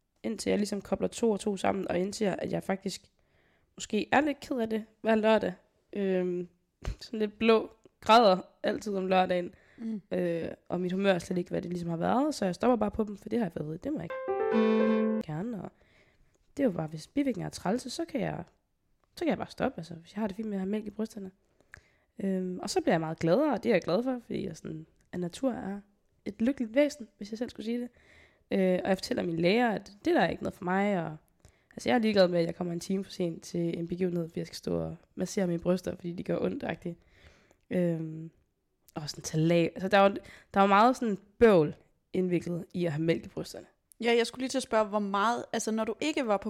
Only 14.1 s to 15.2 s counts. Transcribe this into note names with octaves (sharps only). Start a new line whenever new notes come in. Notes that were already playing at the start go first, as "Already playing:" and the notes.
Already playing: C5
G4
A4
A3 B4
C5